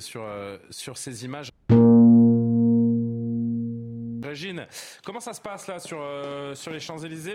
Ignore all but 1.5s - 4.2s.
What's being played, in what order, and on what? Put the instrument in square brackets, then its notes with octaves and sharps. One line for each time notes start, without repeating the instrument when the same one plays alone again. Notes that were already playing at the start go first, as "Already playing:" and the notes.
[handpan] A#2 A#3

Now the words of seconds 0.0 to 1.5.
sur, sur ces images.